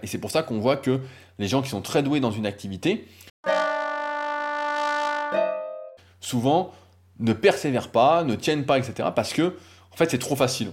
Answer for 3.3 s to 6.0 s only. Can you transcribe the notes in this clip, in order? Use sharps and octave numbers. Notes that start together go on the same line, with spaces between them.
D4 C#5 D#5 G5
C5 D#5 E5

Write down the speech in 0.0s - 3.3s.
Et c'est pour ça qu'on voit que les gens qui sont très doués dans une activité,